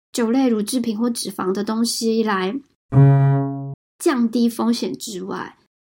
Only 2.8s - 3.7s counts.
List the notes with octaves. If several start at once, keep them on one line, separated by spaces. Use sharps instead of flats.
C#3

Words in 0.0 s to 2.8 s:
酒类、乳制品或脂肪的东西来